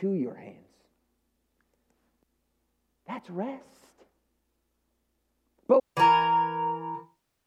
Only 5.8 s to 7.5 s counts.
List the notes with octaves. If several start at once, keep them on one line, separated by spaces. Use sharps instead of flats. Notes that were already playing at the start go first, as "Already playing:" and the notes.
E3 A#4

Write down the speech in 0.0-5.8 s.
to your hands. That's rest. But